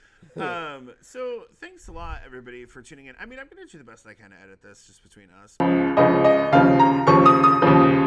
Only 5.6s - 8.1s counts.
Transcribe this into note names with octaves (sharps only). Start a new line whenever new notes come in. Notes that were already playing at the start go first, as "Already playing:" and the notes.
Already playing: C#2 C#3 F3
C#2 C#3 F3 D#5
D#5
D#2 C#3 F3 F5
A#5
D#2 C#3 F3 C#6
D#6
D#6
D#2 C#3 F3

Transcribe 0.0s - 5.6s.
um, so thanks a lot, everybody, for tuning in. I mean, I'm gonna do the best I can to edit this just between us,